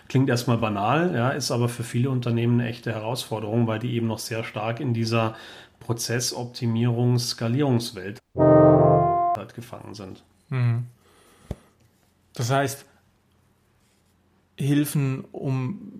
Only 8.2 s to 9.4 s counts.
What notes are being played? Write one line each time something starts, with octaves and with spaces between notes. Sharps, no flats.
F2 C3 D#3 D#4
F4